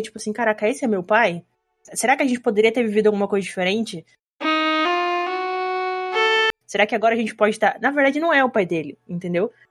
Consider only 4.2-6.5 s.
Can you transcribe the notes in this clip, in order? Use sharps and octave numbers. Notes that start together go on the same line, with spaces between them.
D#4
F4
F#4
A4